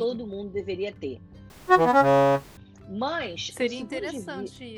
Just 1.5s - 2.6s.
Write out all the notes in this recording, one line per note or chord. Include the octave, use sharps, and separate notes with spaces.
F#4
E3
B3
C#4
C#3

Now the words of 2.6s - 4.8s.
Mas. Seria interessante vida...